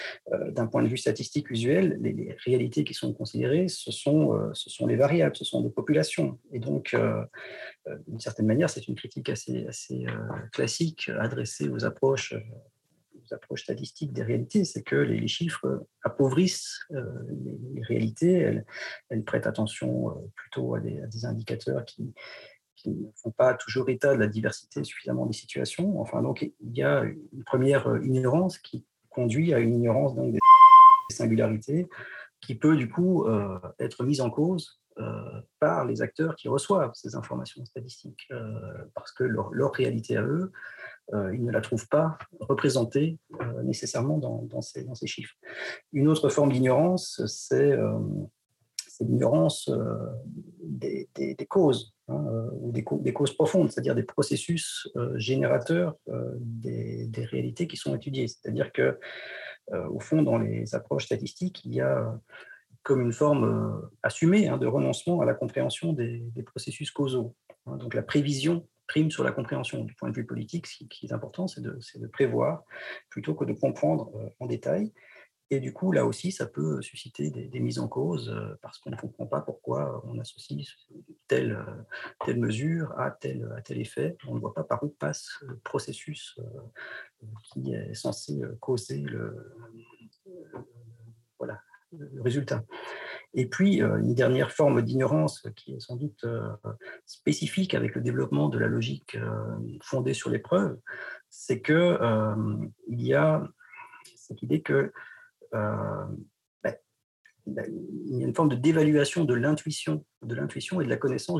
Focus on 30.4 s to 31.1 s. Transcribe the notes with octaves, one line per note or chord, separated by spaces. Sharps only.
C6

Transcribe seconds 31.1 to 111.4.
singularités qui peut du coup euh, être mise en cause euh, par les acteurs qui reçoivent ces informations statistiques, euh, parce que leur, leur, réalité à eux, euh, ils ne la trouvent pas représentée euh, nécessairement dans, ces, dans, ces, chiffres. Une autre forme d'ignorance, c'est l'ignorance des, causes hein, ou des, causes profondes, c'est-à-dire des processus générateurs des, réalités qui sont étudiées. C'est-à-dire que, au fond, dans les approches statistiques, il y a comme une forme assumée hein, de renoncement à la compréhension des, processus causaux. Hein. donc la prévision prime sur la compréhension. Du point de vue politique, ce qui est important, c'est de, prévoir plutôt que de comprendre euh, en détail. Et du coup, là aussi, ça peut susciter des, mises en cause euh, parce qu'on ne comprend pas pourquoi on associe telle, euh, telle mesure à tel, à tel effet. On ne voit pas par où passe le processus qui est censé causer le, résultat. Et puis, euh, une dernière forme d'ignorance qui est sans doute euh, spécifique avec le développement de la logique euh, fondée sur les preuves, c'est que il y a cette idée que il y a une forme de dévaluation de l'intuition, de l'intuition et de la connaissance